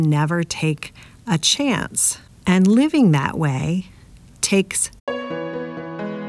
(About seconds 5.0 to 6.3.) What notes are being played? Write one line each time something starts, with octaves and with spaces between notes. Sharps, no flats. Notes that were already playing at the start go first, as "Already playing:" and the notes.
B3 C#5
E3
B3
E3
G#3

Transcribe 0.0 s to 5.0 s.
never take a chance. And living that way takes